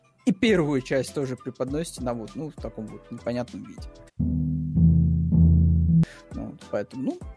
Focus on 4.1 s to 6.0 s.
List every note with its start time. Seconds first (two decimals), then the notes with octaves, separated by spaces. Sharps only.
4.19 D#2 D#3 G3 B3
4.75 E2 C3 E3 A3
5.32 E2 C3 E3 A3
5.88 E3